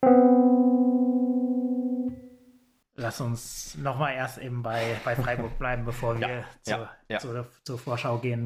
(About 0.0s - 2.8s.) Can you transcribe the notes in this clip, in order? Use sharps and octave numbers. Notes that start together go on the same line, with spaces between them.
B3 C4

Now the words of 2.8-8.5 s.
Lass uns nochmal erst eben bei, bei Freiburg bleiben, bevor wir ja, zur, ja, ja. Zur, zur, Vorschau gehen.